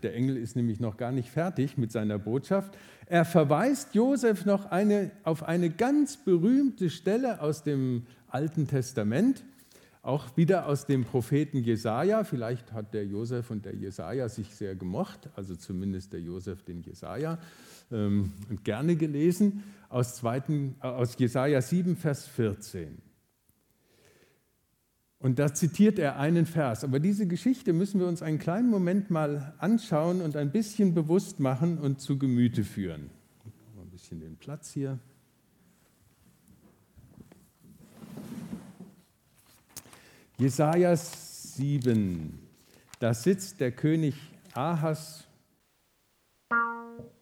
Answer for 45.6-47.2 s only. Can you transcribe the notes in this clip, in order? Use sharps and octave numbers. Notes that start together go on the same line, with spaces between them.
A#3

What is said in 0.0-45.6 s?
Der Engel ist nämlich noch gar nicht fertig mit seiner Botschaft. Er verweist Josef noch eine, auf eine ganz berühmte Stelle aus dem Alten Testament, auch wieder aus dem Propheten Jesaja. Vielleicht hat der Josef und der Jesaja sich sehr gemocht, also zumindest der Josef den Jesaja, ähm, und gerne gelesen, aus, zweiten, äh, aus Jesaja 7, Vers 14. Und da zitiert er einen Vers. Aber diese Geschichte müssen wir uns einen kleinen Moment mal anschauen und ein bisschen bewusst machen und zu Gemüte führen. Ein bisschen den Platz hier. Jesaja 7. Da sitzt der König Ahas